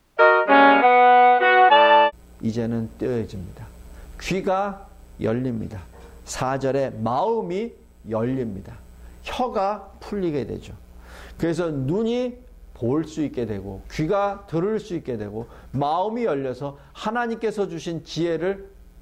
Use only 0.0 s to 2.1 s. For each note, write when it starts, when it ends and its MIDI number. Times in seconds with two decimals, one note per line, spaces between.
0.18 0.39 66
0.18 0.39 70
0.18 0.39 75
0.46 0.80 55
0.46 0.80 56
0.46 0.80 58
0.46 0.80 61
0.81 1.34 59
0.81 1.34 78
1.39 1.65 59
1.39 1.65 66
1.69 2.07 45
1.69 2.07 74
1.69 2.07 81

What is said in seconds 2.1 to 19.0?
이제는 뜨여집니다. 귀가 열립니다. 4절에 마음이 열립니다. 혀가 풀리게 되죠. 그래서 눈이 볼 수 있게 되고 귀가 들을 수 있게 되고 마음이 열려서 하나님께서 주신 지혜를